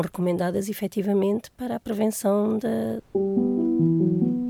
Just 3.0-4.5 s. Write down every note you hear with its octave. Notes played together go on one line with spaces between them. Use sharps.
G3
B3
E4
E3
F#3
B3